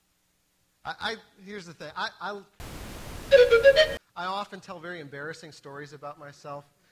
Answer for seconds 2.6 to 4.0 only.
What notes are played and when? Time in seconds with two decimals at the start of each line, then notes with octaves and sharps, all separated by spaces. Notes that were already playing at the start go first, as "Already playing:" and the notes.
3.32 C#5
3.37 B4
3.51 A#4
3.64 C#5
3.76 D#5